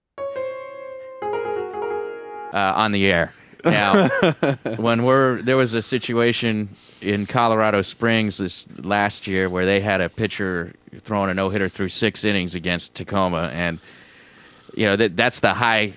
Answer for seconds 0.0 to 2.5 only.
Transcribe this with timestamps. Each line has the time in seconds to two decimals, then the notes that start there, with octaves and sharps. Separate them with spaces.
0.18 C#5
0.36 C5
1.22 G#4
1.33 A#4
1.45 G#4
1.56 F#4
1.73 G#4
1.82 A#4
1.90 G#4